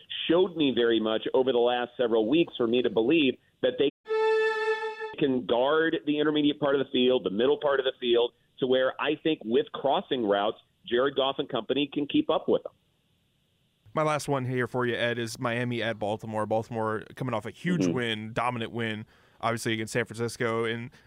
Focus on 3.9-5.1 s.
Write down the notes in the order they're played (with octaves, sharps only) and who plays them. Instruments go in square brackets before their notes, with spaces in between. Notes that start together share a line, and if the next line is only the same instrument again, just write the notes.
[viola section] A4 A5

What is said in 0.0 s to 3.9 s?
showed me very much over the last several weeks for me to believe that they